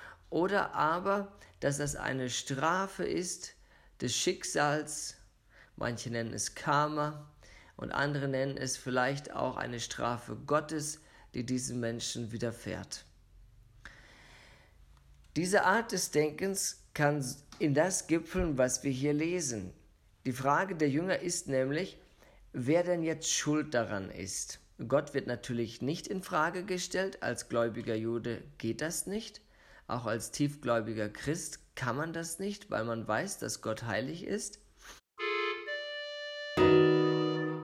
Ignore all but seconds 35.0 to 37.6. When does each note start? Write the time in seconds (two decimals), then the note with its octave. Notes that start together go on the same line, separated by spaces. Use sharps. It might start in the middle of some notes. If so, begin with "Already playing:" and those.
35.19 F4 G#4 A4
35.67 D5
36.57 D#3 F#4 B4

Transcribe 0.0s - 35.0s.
oder aber, dass es eine Strafe ist des Schicksals, manche nennen es Karma und andere nennen es vielleicht auch eine Strafe Gottes, die diesem Menschen widerfährt. Diese Art des Denkens kann in das gipfeln, was wir hier lesen. Die Frage der Jünger ist nämlich, wer denn jetzt schuld daran ist. Gott wird natürlich nicht in Frage gestellt, als gläubiger Jude geht das nicht. Auch als tiefgläubiger Christ kann man das nicht, weil man weiß, dass Gott heilig ist.